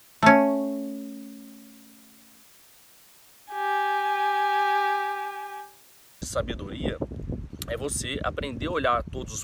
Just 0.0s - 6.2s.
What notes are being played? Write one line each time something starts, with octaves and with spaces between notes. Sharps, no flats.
A3 C#4
G4 G#5